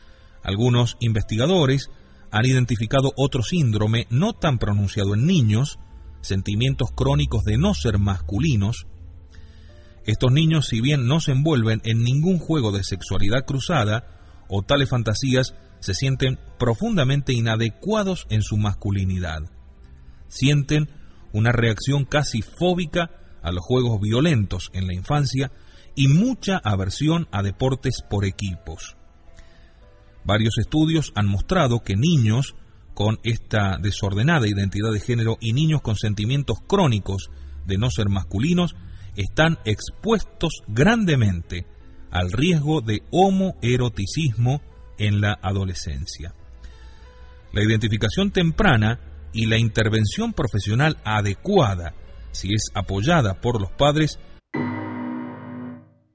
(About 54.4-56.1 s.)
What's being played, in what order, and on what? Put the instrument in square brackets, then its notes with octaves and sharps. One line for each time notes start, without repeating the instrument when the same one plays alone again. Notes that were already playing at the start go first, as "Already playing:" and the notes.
[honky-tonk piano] G#1 G#2 B2 D#3 B6